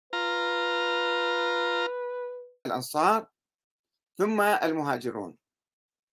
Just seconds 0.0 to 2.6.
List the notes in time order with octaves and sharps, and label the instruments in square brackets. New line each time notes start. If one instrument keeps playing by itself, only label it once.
[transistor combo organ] F4 A#5 [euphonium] B4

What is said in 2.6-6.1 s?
الأنصار ثم المهاجرون.